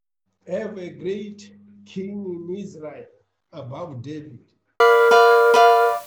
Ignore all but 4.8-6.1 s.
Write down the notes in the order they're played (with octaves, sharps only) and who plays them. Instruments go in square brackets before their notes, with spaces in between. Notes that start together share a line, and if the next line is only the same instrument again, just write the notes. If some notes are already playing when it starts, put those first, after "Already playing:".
Already playing: [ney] A#4 [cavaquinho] B4 D5 F5
[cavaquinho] B4 D5 F5
B4 D5 F5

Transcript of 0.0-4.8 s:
have a great king in Israel above David.